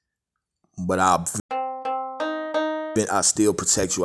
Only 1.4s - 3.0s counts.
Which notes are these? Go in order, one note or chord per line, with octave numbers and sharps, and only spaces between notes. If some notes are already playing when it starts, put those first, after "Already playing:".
C4
C4
D#4
D#4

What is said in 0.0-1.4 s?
But I'll